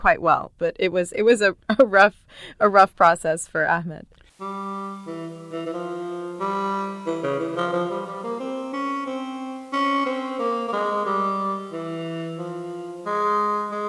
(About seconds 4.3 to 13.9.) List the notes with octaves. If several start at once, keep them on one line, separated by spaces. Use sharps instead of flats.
G3
E3
E3
E3
F3
G3
E3
C#3
E3
F3
F3
G3
G3
A#3
C4
C#4
C4
C#4
C4
A#3
A#3
G#3
G3
E3
F3
G#3
G#3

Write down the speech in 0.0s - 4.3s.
quite well. But it was it was a, a rough a rough process for Ahmed.